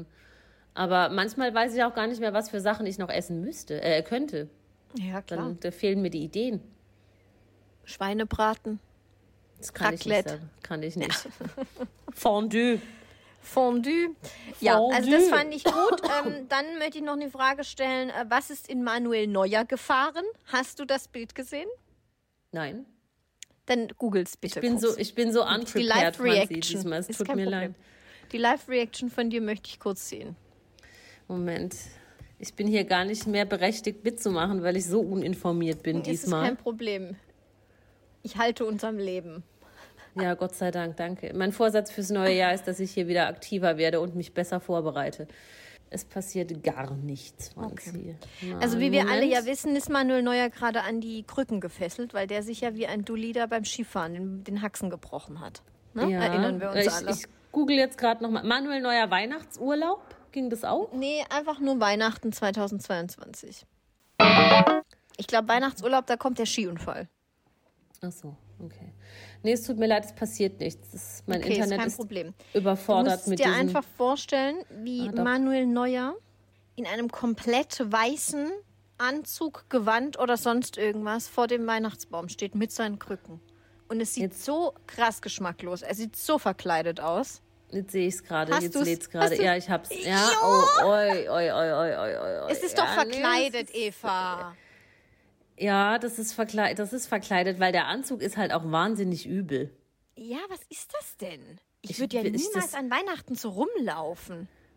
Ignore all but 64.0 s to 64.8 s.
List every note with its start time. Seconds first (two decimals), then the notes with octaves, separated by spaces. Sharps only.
64.20 F#3 G#3 A3 D#4 E5
64.36 D#3 G4
64.51 C#5 G5 A5
64.67 D#4 F#4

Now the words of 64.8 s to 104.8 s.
Ich glaube, Weihnachtsurlaub, da kommt der Skiunfall. Ach so, okay. Nee, es tut mir leid, es passiert nichts. Das, mein Okay, ist Internet kein ist Problem. Du überfordert musst mit dir diesem... einfach vorstellen, wie Ah. Manuel Neuer in einem komplett weißen Anzug, Gewand oder sonst irgendwas vor dem Weihnachtsbaum steht mit seinen Krücken. Und es sieht so krass geschmacklos. Er sieht so verkleidet aus. Jetzt sehe ich es gerade, jetzt lädt es gerade. Du- Ja, ich hab's. Ja, Ja. oh, oi, oi, oi, oi, oi, oi. Es ist ja, doch verkleidet, nee, Eva. Ja, das ist, verkleidet, das ist verkleidet, weil der Anzug ist halt auch wahnsinnig übel. Ja, was ist das denn? Ich Ich- würde ja niemals an Weihnachten so rumlaufen.